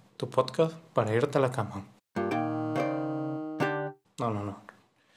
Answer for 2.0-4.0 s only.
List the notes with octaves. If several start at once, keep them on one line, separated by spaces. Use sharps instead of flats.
G2 A#2
A#2 D#3 G5
C#3 C5 D5
D3 D4 G4